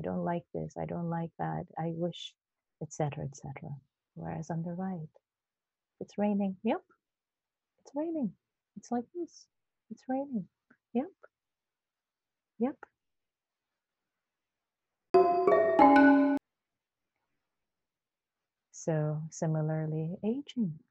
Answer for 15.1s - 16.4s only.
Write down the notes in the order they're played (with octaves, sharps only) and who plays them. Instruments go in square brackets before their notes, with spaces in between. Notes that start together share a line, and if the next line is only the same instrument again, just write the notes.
[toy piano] F#4 [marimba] F5
[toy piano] G#4 E5
[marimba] C#4 D5 G#5 [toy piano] D#4
[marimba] F#6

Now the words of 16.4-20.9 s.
So, similarly, aging.